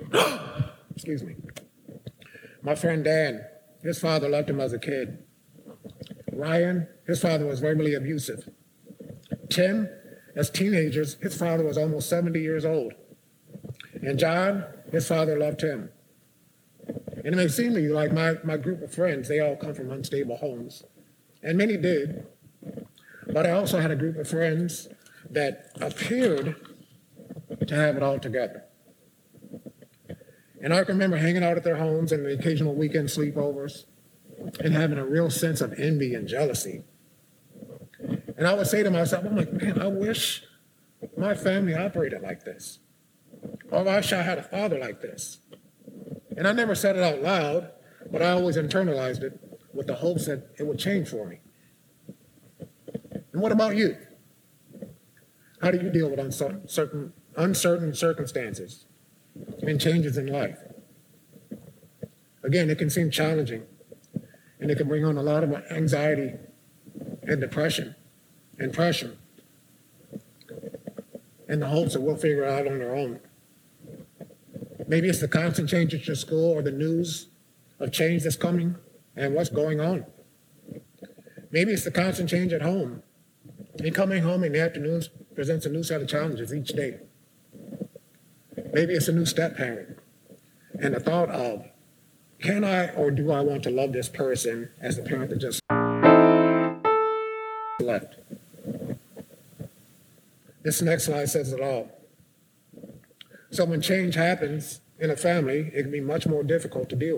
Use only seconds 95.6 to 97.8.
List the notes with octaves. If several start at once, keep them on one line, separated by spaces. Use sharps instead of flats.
A#1
E3 C4 D#4 E4 A4 C5
A4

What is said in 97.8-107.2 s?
left? This next slide says it all. So when change happens in a family, it can be much more difficult to deal